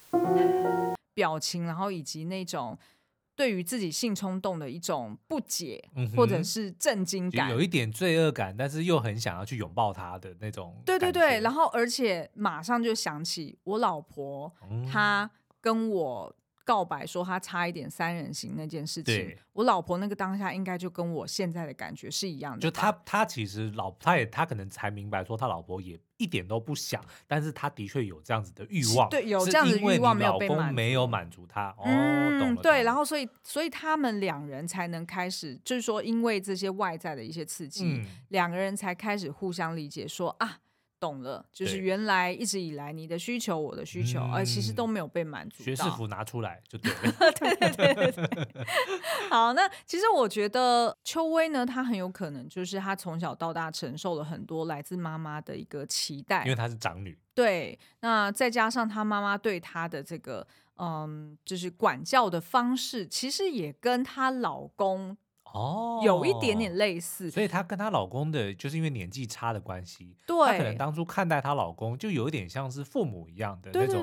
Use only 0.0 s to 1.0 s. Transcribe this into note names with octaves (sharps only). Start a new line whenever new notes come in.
F4
F3 F#4
F3
A#4